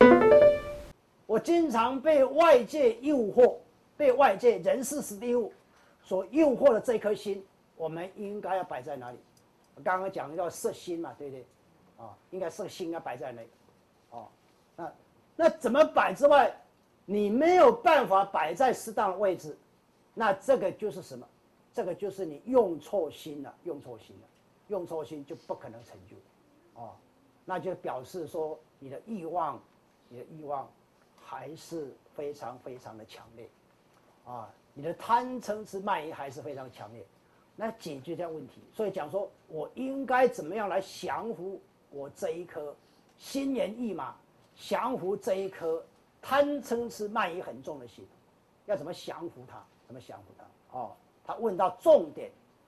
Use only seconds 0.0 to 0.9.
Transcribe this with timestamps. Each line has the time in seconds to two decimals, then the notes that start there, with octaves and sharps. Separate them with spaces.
0.01 B3
0.11 F4
0.21 A4
0.31 D5
0.41 D5